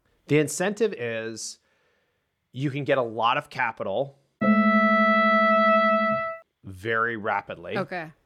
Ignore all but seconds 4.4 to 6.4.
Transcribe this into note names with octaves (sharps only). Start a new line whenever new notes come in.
G#3 A3 C5 E5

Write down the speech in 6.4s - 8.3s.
very rapidly. Okay.